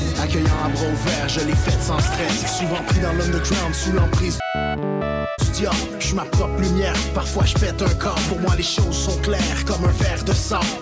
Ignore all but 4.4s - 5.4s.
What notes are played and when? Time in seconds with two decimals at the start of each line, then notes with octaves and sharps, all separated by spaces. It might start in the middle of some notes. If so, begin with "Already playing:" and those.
Already playing: E5 F#5
4.55 D2
4.78 D3 G3
5.01 D2 D5 E5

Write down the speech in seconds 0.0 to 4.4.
Accueillant à bras ouverts je l'ai fait sans stress Souvent pris dans l'underground sous l'emprise